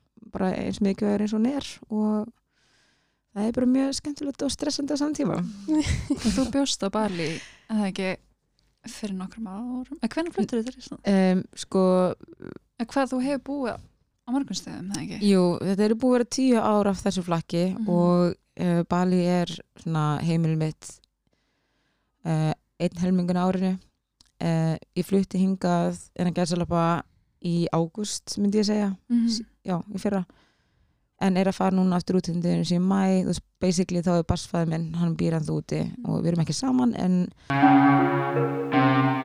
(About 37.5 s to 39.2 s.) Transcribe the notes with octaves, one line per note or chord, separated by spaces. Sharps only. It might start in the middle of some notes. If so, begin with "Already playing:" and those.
Already playing: C#3
C#4
F4
A#4
C3 C#4